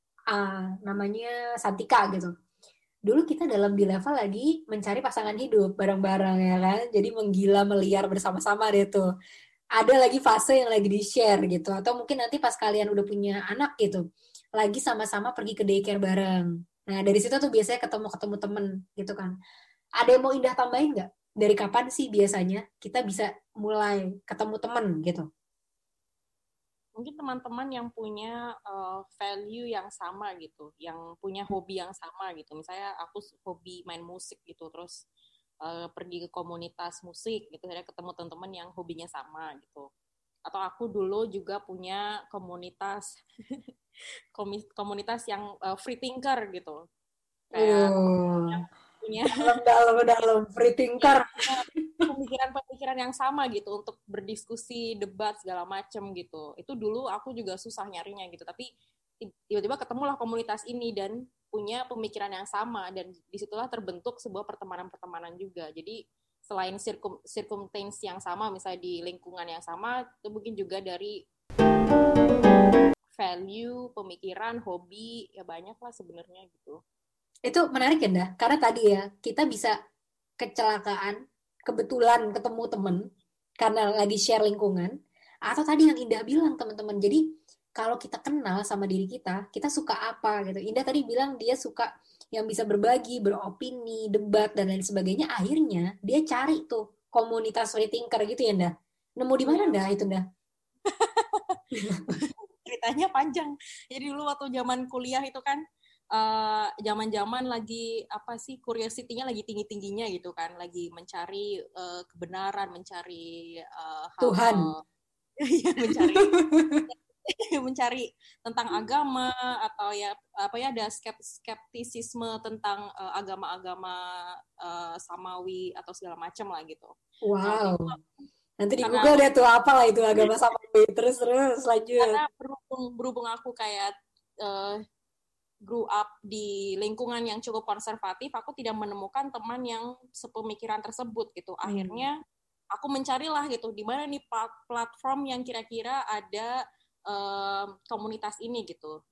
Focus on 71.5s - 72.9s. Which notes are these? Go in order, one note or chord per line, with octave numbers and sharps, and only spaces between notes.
D#3 F3 A3 C4 G4
F#2 D4
F#3 A#3 D4
B3 C#5
G3 A3 B3 D#4 G4 G#4
C4 C#4 E4 F#4 A#4